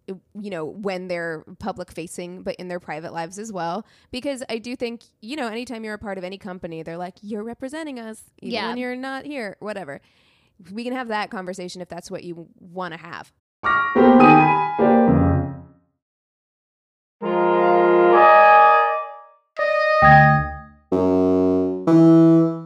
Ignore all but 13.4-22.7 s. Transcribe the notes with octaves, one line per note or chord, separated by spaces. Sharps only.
C#6 D6 F6 A#6
A#3 B3 G4 A4 A#4 C5
D#3 G4 G5 G#5 D#6 D#7
G#5 B5
A#3 G4 B4 C5 D5
F2 C#3
F3 G#3 F4 A#4
A#4 D5 D#5 G#5
D5 D#5
D2 G5 D#6 G#6
F#2
E3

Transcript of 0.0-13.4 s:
you know when they're public facing but in their private lives as well? Because i do think you know anytime you're a part of any company they're like you're representing us even Yeah. when you're not here whatever. We can have that conversation if that's what you want to have.